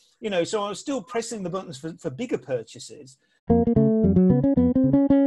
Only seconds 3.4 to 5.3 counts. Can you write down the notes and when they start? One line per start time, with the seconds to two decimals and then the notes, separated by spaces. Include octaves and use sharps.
3.49 F2 A#3
3.67 A#3
3.76 C#3 A3
4.03 F2 G3
4.16 F#3
4.30 C#3 B3
4.44 C#4
4.56 F2 B3
4.75 C4
4.84 C#3
4.93 C#4
5.10 C#4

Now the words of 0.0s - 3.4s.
you know, so I was still pressing the buttons for, for bigger purchases.